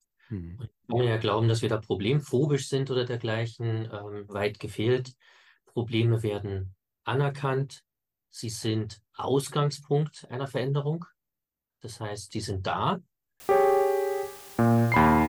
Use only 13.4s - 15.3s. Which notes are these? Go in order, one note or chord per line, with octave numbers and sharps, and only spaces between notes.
G4 G#4 C#5
A#2
D#2 B5 C7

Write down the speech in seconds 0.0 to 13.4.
Hm. Man kann ja glauben, dass wir da problemphobisch sind oder dergleichen, ähm, weit gefehlt. Probleme werden anerkannt. Sie sind Ausgangspunkt einer Veränderung. Das heißt, die sind da.